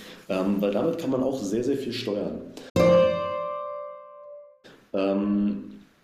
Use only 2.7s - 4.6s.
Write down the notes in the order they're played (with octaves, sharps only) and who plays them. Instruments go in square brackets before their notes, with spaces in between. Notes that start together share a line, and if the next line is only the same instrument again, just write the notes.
[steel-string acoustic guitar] C5 D5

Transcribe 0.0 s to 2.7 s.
ähm, weil damit kann man auch sehr, sehr viel steuern.